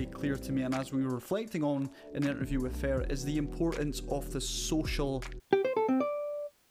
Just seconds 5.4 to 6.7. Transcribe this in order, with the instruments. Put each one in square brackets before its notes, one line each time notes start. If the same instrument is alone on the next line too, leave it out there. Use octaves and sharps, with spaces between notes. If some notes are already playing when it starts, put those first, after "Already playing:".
[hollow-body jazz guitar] G4
C5
A4
C4
D5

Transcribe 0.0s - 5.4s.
clear to me. And as we were reflecting on in the interview with Pher, is the importance of the social